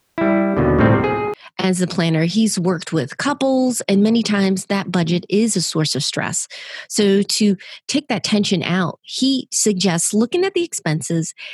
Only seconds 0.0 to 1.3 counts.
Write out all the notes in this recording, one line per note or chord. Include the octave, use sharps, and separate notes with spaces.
G3 E4
D#2 B2 D3
D2 A2 C3 F3 G3 C4
G#4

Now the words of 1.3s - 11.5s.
As a planner, he's worked with couples, and many times that budget is a source of stress. So, to take that tension out, he suggests looking at the expenses